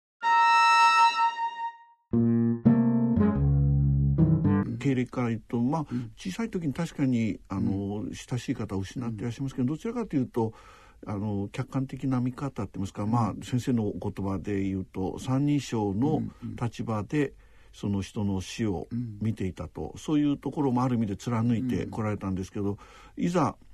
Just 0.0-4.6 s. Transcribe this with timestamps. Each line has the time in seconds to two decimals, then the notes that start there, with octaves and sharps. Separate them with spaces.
0.23 A#5 E6
2.13 A#2
2.65 C3 A3 A#3
3.16 F#2 G#3
3.35 C#2
4.18 B1 F#2 D#3 E3
4.44 G2 D3